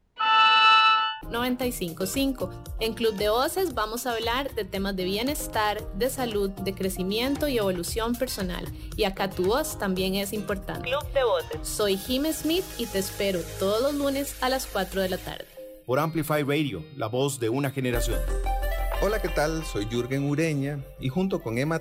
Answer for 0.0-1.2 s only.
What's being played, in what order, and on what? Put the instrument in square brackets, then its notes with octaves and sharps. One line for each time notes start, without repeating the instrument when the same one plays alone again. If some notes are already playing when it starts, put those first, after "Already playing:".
[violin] A5 F#6 [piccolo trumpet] E6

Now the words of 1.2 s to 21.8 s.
955. En Club de Voces vamos a hablar de temas de bienestar, de salud, de crecimiento y evolución personal. Y acá tu voz también es importante. Club de Voces. Soy Jim Smith y te espero todos los lunes a las 4 de la tarde. Por Amplify Radio, la voz de una generación. Hola, ¿qué tal? Soy Jürgen Ureña y junto con Emma